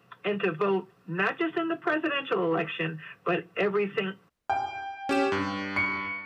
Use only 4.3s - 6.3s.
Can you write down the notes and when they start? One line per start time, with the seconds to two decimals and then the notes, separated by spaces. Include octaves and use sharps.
4.50 G5
5.09 C#4 G4 E7
5.32 G2
5.76 C#7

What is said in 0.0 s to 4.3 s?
and to vote not just in the presidential election, but every sing-